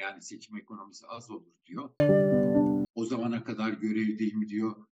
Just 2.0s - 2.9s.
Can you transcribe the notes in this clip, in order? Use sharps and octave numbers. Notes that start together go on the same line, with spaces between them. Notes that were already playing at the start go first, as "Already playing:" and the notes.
Already playing: D3 D5
G3
B3
D4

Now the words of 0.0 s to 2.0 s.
Yani seçim ekonomisi az olur diyor.